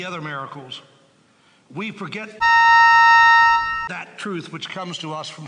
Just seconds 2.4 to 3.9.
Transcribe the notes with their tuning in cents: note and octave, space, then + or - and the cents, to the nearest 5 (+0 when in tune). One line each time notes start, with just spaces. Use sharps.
A#5 -10 E6 +0